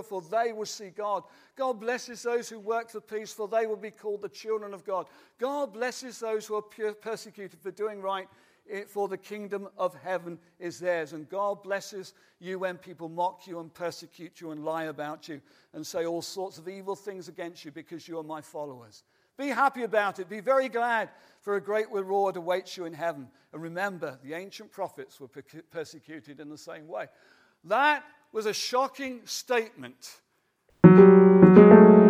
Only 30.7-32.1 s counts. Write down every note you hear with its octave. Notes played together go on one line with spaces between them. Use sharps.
F#3
G3
F#3
G#3
A3